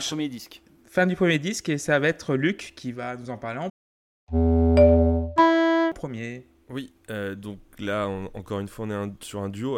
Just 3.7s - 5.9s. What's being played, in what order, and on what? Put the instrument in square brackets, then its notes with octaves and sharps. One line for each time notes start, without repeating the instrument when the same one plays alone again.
[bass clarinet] E2
[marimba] D5
[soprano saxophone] E4 [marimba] B5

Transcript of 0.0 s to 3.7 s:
Fin du premier disque. Fin du premier disque et ça va être Luc qui va nous en parler en